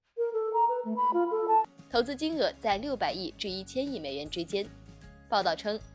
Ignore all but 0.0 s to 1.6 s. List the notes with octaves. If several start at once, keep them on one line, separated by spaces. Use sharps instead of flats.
A#4
A4
A#5
B4
A3
B5
F4
A4
A5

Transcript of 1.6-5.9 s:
投资金额在六百亿至一千亿美元之间。报道称，